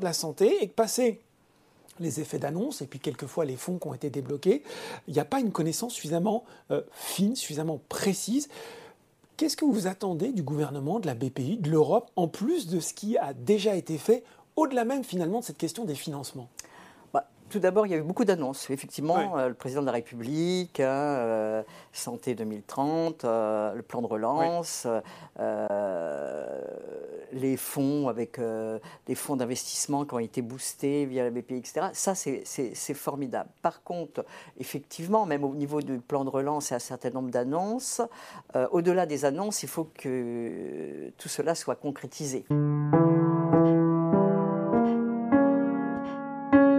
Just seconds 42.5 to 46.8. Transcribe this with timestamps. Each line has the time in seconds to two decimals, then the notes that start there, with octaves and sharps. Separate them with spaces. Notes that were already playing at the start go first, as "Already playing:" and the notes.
Already playing: D3
42.93 E3
43.53 E3
44.13 G3
44.73 A#3
45.32 C#4
46.53 C#4